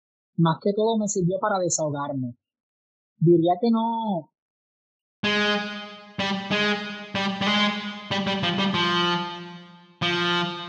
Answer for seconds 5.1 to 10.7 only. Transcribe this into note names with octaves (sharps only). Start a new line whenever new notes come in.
G#3
G3
G#3
G3
G3
G#3
G3
G3
F3
G3
F3
F3